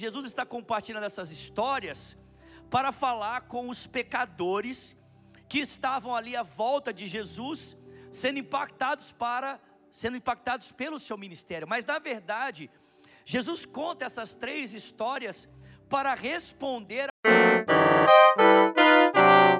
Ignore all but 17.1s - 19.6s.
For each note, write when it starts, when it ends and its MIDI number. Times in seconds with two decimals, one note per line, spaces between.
17.25 17.55 53
17.25 17.55 54
17.25 17.55 57
17.25 17.55 58
17.25 17.55 60
17.25 17.55 62
17.68 18.05 42
17.68 18.05 50
17.68 18.05 52
17.68 18.05 63
17.68 18.05 67
17.68 18.05 73
18.06 18.28 72
18.06 18.28 75
18.06 18.28 79
18.38 18.64 55
18.38 18.64 64
18.38 18.64 69
18.38 18.64 71
18.76 19.04 63
18.76 19.04 65
18.76 19.04 71
19.14 19.53 48
19.14 19.53 54
19.14 19.53 62
19.14 19.53 66
19.14 19.53 67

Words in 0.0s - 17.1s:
Jesus está compartilhando essas histórias para falar com os pecadores que estavam ali à volta de Jesus, sendo impactados para sendo impactados pelo seu ministério. Mas na verdade, Jesus conta essas três histórias para responder